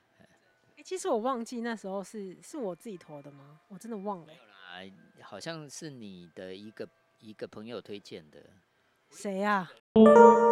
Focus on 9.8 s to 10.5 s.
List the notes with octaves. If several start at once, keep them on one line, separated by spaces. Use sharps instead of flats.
A3
D5
A#4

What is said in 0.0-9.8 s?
哎、欸，其实我忘记那时候是是我自己投的吗？我真的忘了。没有啦，好像是你的一个一个朋友推荐的。谁呀、啊？